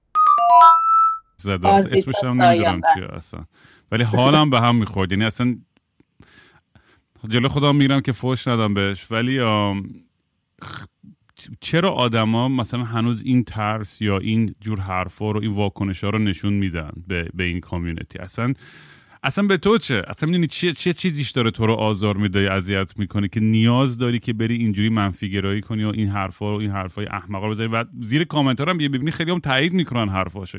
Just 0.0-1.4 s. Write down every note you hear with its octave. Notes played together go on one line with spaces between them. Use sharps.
D#6
D6
F5
B5
E6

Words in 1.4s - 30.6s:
زده. اسمش هم نمی‌دونم چیه اصلا. ولی حالم به هم می‌خورد. یعنی اصلا جلو خدا میرم که فوش ندم بهش. ولی چرا آدما مثلا هنوز این ترس یا این جور حرفا رو این واکنش ها رو نشون میدن به, به این کامیونیتی اصلا اصلا به تو چه؟ اصلا می‌دونی چه چه چیزیش داره تو رو آزار میده اذیت می‌کنه که نیاز داری که بری اینجوری منفی گرایی کنی و این حرفا رو این حرفای احمقا رو بزنی و زیر کامنت ها هم ببینی خیلی هم تایید می‌کنن حرفاشو.